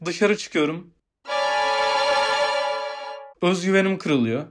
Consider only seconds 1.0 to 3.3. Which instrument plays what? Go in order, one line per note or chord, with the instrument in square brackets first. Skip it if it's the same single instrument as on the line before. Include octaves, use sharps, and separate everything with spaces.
[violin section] A4 C#5 D5 G#5 B5 F6